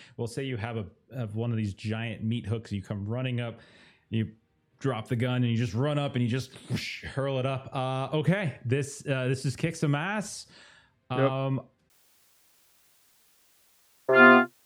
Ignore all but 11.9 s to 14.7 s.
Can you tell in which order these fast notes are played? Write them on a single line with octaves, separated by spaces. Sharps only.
C3 F4 B3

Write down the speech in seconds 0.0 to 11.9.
We'll say you have a have one of these giant meat hooks. You come running up, you drop the gun, and you just run up and you just whoosh, hurl it up. Uh, okay. This uh, this is kick some ass. Um,